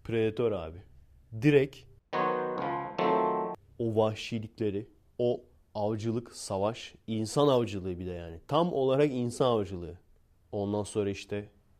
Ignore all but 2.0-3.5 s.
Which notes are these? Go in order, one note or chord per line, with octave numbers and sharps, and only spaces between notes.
D#3 F#3 B3 F#4 C5 C#5
C#2 F3
D#3 F3 F#3 A3 C4